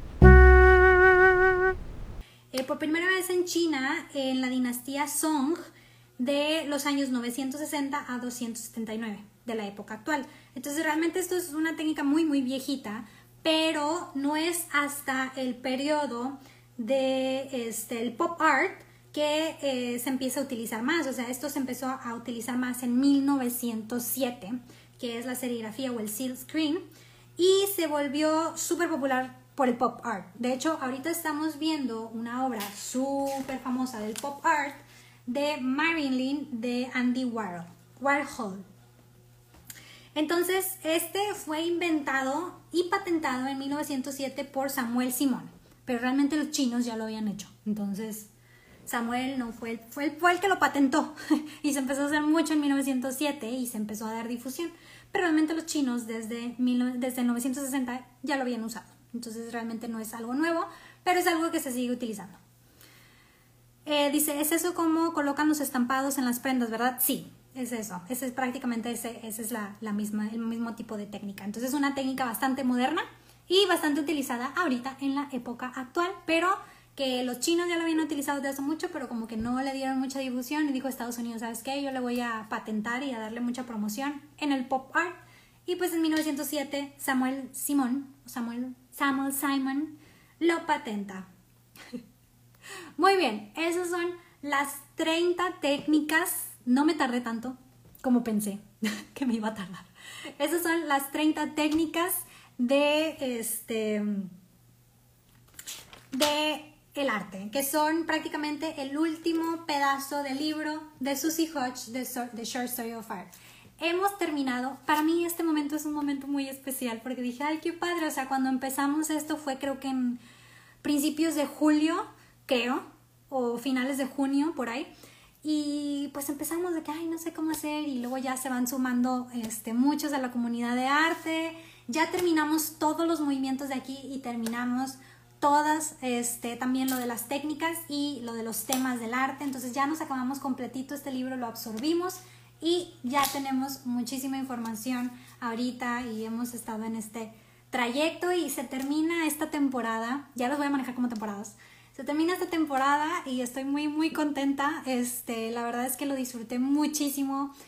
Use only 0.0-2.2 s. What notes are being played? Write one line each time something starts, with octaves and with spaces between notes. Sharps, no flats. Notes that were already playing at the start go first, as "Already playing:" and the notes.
C2 F#4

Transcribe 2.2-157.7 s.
Eh, por primera vez en China, en la dinastía Song, de los años 960 a 279 de la época actual. Entonces realmente esto es una técnica muy muy viejita, pero no es hasta el periodo de este, el pop art que eh, se empieza a utilizar más. O sea, esto se empezó a utilizar más en 1907, que es la serigrafía o el silk screen, y se volvió súper popular por el pop art. De hecho, ahorita estamos viendo una obra súper famosa del pop art de Marilyn de Andy Warhol. Warhol. Entonces, este fue inventado y patentado en 1907 por Samuel Simón, pero realmente los chinos ya lo habían hecho. Entonces, Samuel no fue, fue, el, fue el que lo patentó y se empezó a hacer mucho en 1907 y se empezó a dar difusión. Pero realmente los chinos desde, desde 1960 ya lo habían usado. Entonces realmente no es algo nuevo, pero es algo que se sigue utilizando. Eh, dice, ¿es eso como colocan los estampados en las prendas, verdad? Sí, es eso. Ese es prácticamente ese, ese es la, misma, el mismo tipo de técnica. Entonces es una técnica bastante moderna y bastante utilizada ahorita en la época actual, pero que los chinos ya lo habían utilizado desde hace mucho, pero como que no le dieron mucha difusión y dijo Estados Unidos, ¿sabes qué? Yo le voy a patentar y a darle mucha promoción en el pop art. Y pues en 1907 Samuel Simon, Samuel, Samuel Simon, lo patenta. Muy bien, esas son las 30 técnicas. No me tardé tanto como pensé que me iba a tardar. Esas son las 30 técnicas de este de el arte, que son prácticamente el último pedazo del libro de Susie Hodge, The Short Story of Art. Hemos terminado, para mí este momento es un momento muy especial porque dije, ay, qué padre, o sea, cuando empezamos esto fue creo que en principios de julio, creo, o finales de junio, por ahí, y pues empezamos de que, ay, no sé cómo hacer, y luego ya se van sumando este, muchos a la comunidad de arte, ya terminamos todos los movimientos de aquí y terminamos todas, este, también lo de las técnicas y lo de los temas del arte. Entonces ya nos acabamos completito este libro, lo absorbimos y ya tenemos muchísima información ahorita y hemos estado en este trayecto. Y se termina esta temporada, ya los voy a manejar como temporadas, se termina esta temporada y estoy muy, muy contenta. Este, la verdad es que lo disfruté muchísimo.